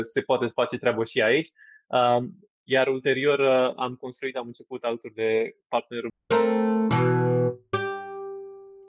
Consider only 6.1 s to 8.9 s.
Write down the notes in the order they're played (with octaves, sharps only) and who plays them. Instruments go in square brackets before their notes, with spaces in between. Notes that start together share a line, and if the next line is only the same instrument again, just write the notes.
[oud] A3 C4 A#4
B2 E3
G4